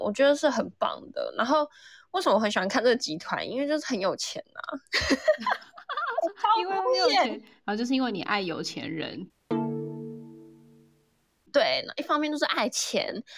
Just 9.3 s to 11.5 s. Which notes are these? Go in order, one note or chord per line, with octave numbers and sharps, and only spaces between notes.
D3 A#3 E4 A4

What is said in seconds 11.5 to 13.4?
对，一方面就是爱钱，